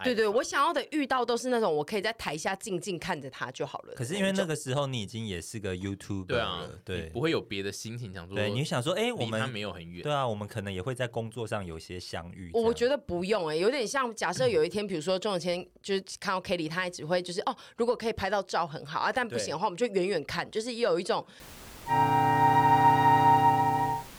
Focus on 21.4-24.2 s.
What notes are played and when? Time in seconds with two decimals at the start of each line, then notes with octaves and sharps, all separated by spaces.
21.87 G2 A#2 D3 C4 G5 A#5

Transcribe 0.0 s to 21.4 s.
对对，我想要的遇到都是那种我可以在台下静静看着他就好了。可是因为那个时候你已经也是个 YouTuber，对啊，对，不会有别的心情想说。对，你想说，哎，我们没有很远，对啊，我们可能也会在工作上有些相遇。我觉得不用哎、欸，有点像假设有一天，比如说钟永谦就是看到 Kelly，他也只会就是哦，如果可以拍到照很好啊，但不行的话，我们就远远看，就是也有一种